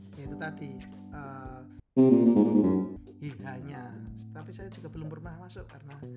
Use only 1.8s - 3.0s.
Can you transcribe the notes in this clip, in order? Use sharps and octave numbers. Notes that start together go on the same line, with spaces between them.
C3
A#2
A#2
G#2
A#2
G#2
F#2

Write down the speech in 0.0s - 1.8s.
yaitu tadi eh,